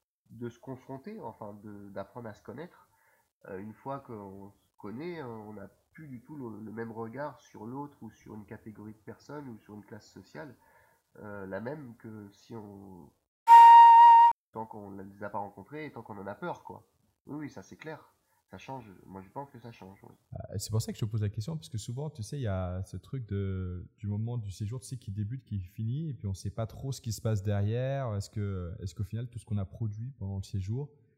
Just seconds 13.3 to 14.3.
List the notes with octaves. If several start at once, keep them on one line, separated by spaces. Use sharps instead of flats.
A#5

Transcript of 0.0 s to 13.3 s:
de se confronter, enfin d'apprendre à se connaître. une fois qu'on se connaît, on a du tout le, même regard sur l'autre ou sur une catégorie de personnes ou sur une classe sociale, euh, la même que si on